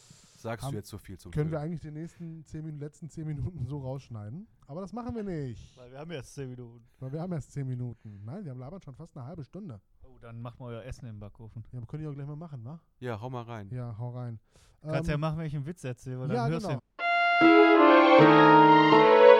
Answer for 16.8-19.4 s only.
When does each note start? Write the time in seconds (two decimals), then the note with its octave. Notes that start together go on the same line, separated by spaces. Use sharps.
17.00 F5
17.41 E4 G#4 E5
17.76 D4 F4 C5 G5 C#6
18.18 D#3 A3 D#4 A#4 G#5 A#6
18.54 A#5 C6
18.92 A3 B4 C#5 A#5